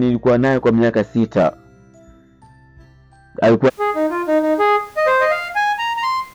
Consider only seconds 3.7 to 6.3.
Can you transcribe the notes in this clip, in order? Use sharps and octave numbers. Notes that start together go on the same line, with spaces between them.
G#4
D#4
F4
D#4
D#4
G#4
D#5
C5
D#5
F5
G#5
A#5
A#5
C6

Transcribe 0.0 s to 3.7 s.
nilikuwa naye kwa miaka sita alikuwa